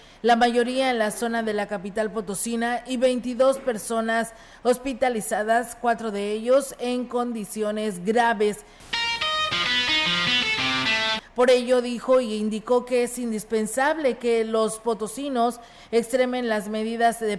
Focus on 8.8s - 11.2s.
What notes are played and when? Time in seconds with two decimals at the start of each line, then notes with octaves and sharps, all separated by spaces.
8.94 A#4
9.22 D#5
9.53 F3
9.66 B3
9.89 D#4
10.05 F3
10.27 B3
10.42 A4
10.59 C3
10.86 A3